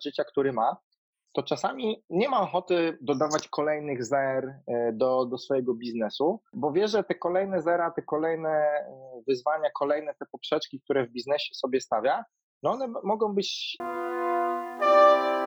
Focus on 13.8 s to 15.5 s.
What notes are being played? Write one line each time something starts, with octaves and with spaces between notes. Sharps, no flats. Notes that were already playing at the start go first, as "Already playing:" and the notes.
Already playing: B3 F4
C4 E4 G4 D5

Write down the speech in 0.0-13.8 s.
życia, który ma, to czasami nie ma ochoty dodawać kolejnych zer e, do, do swojego biznesu, bo wie, że te kolejne zera, te kolejne e, wyzwania, kolejne te poprzeczki, które w biznesie sobie stawia, no one mogą być